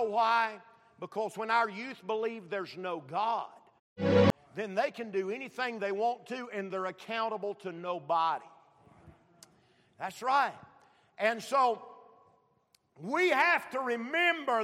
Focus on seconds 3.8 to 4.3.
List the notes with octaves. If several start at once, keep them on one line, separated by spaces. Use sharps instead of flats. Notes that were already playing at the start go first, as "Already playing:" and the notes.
G2 E3 G3 A#3 C#4 B4 C#5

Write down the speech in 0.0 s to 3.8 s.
why? Because when our youth believe there's no God,